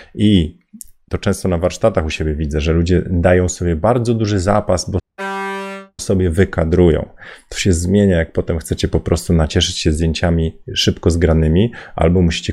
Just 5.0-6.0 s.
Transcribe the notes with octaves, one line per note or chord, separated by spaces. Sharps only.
G3